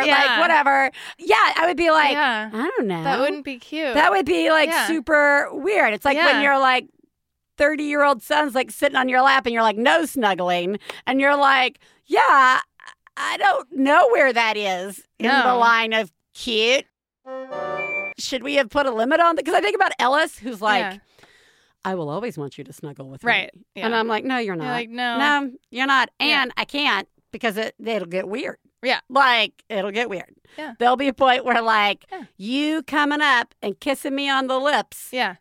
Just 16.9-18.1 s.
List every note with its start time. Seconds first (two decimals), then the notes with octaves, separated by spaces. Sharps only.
17.26 C4
17.51 D#2 F#3 D5
17.77 D7
17.95 G3